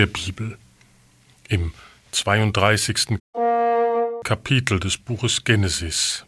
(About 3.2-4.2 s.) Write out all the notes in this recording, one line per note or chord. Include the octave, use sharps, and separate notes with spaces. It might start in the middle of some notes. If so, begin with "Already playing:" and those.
A#3